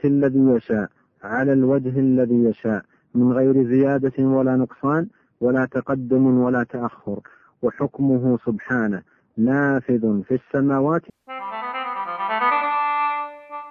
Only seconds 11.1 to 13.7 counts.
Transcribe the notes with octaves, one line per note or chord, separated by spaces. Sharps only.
C4
G3
A3
B3
C4
B3
G3
F3
G3
A3
B3
D4
D4
D4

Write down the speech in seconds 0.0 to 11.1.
الذي يشاء على الوجه الذي يشاء من غير زيادة ولا نقصان ولا تقدم ولا تأخر. وحكمه سبحانه نافذ في السماوات